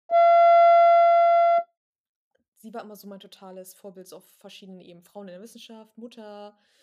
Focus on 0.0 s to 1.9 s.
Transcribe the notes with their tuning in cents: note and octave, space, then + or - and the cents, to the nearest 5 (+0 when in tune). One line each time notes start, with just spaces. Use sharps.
F5 -40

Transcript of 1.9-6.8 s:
sie war immer so mein totales Vorbild auf verschiedenen Ebenen. Frauen in der Wissenschaft, Mutter,